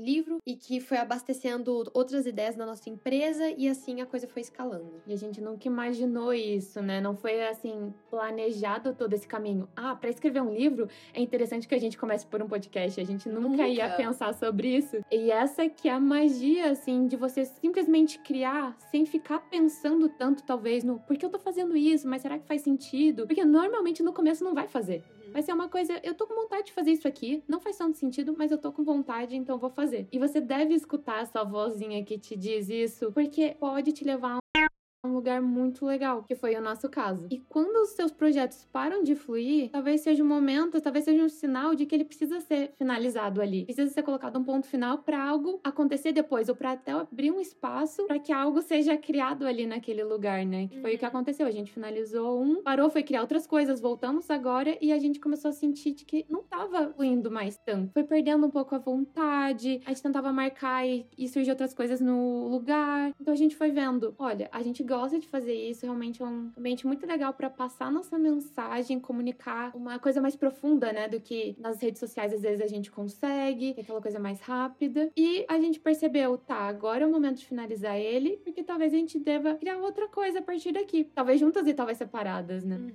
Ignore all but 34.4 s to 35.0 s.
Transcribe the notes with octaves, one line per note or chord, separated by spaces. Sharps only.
D#4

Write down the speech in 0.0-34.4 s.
livro e que foi abastecendo outras ideias na nossa empresa e assim a coisa foi escalando. E a gente nunca imaginou isso, né? Não foi assim planejado todo esse caminho. Ah, para escrever um livro é interessante que a gente comece por um podcast. A gente nunca, nunca, ia pensar sobre isso. E essa que é a magia assim de você simplesmente criar sem ficar pensando tanto talvez no por que eu tô fazendo isso, mas será que faz sentido? Porque normalmente no começo não vai fazer. Vai ser uma coisa, eu tô com vontade de fazer isso aqui, não faz tanto sentido, mas eu tô com vontade, então vou fazer. E você deve escutar essa vozinha que te diz isso, porque pode te levar a